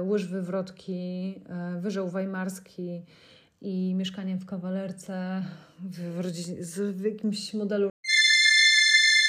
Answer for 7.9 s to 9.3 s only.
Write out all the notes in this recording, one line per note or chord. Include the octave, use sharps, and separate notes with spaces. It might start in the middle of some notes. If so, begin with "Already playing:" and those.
A6 C7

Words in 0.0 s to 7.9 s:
łyż wywrotki, y, wyżeł weimarski, i mieszkaniem w kawalerce w, rodzinie, w jakimś modelu